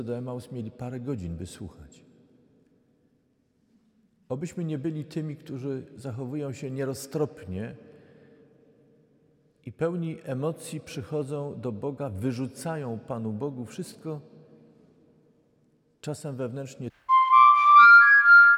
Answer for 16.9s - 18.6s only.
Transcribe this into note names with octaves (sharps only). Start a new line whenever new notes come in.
C6
D6
D6
F6
G#6
F6